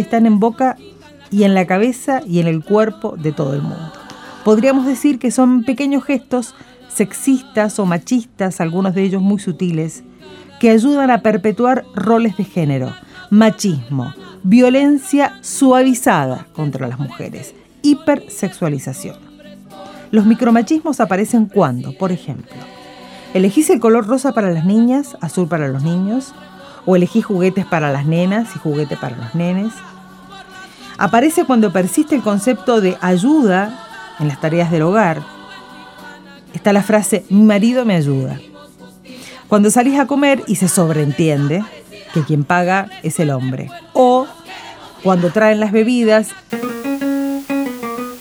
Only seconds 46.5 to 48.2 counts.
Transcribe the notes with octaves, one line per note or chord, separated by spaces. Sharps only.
A#3
B3
A#3
C#4
C#4
C#4
B3
A#3
B3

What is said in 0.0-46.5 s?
están en boca y en la cabeza y en el cuerpo de todo el mundo. Podríamos decir que son pequeños gestos sexistas o machistas, algunos de ellos muy sutiles, que ayudan a perpetuar roles de género, machismo, violencia suavizada contra las mujeres, hipersexualización. Los micromachismos aparecen cuando, por ejemplo, ¿Elegís el color rosa para las niñas, azul para los niños? ¿O elegís juguetes para las nenas y juguete para los nenes? Aparece cuando persiste el concepto de ayuda en las tareas del hogar. Está la frase, mi marido me ayuda. Cuando salís a comer y se sobreentiende que quien paga es el hombre. O cuando traen las bebidas